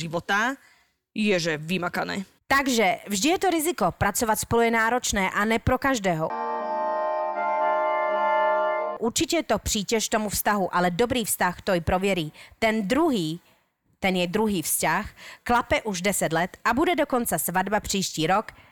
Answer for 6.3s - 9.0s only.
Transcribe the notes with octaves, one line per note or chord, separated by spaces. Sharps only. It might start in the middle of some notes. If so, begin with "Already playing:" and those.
Already playing: A#3 D4 F4 D#5 G5
G#3 D4 F4
G#3 D4 F4 F5
G5
D5 F5
G#3 D4 F4
A#4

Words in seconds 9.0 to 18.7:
Určitě je to přítěž tomu vztahu, ale dobrý vztah to i prověří. Ten druhý, ten je druhý vzťah, klape už 10 let a bude dokonce svatba příští rok